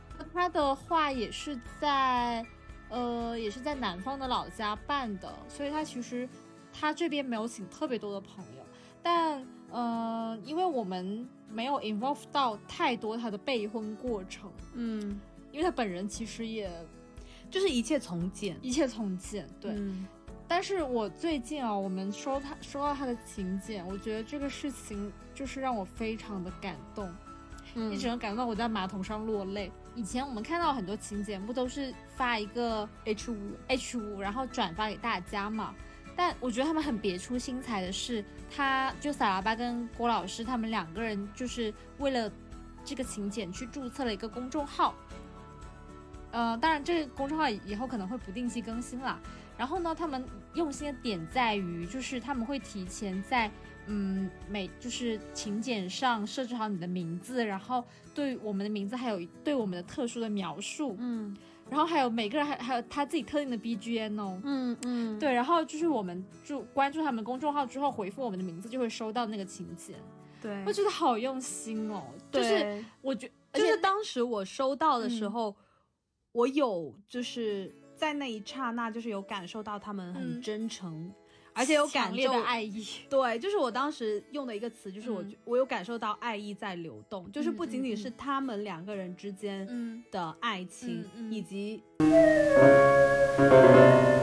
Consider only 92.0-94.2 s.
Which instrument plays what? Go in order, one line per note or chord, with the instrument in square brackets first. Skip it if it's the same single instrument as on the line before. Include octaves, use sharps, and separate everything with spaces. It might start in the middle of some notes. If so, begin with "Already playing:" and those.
Already playing: [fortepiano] D#3
[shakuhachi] E5
D#5
D5
C#5
[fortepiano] C3
C#3
[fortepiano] C#3 [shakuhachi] C#5
[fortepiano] C3 [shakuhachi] C5
[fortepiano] B2 [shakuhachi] C#5
[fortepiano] C3 [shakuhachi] D5
[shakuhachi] D#5
D5